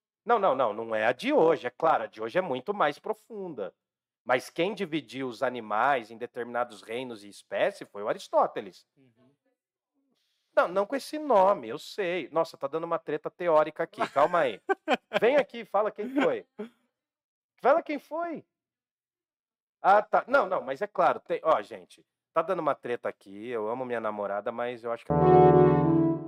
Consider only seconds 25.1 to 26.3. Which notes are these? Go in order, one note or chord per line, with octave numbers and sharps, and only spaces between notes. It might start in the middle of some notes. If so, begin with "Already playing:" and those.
Already playing: E2 D3
F#4
F#4
E4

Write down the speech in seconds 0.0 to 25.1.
Não, não, não, não é a de hoje, é claro, a de hoje é muito mais profunda. Mas quem dividiu os animais em determinados reinos e espécies foi o Aristóteles. Uhum. Não, não com esse nome, eu sei. Nossa, tá dando uma treta teórica aqui, calma aí. Vem aqui, fala quem foi. Fala quem foi. Ah, tá. Não, não, mas é claro, tem... ó, gente, tá dando uma treta aqui, eu amo minha namorada, mas eu acho que